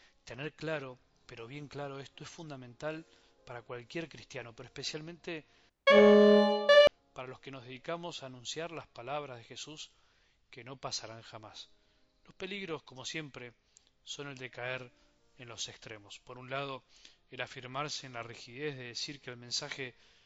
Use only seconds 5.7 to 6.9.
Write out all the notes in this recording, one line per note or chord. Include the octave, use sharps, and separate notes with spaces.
C#5
G#3 D5
D5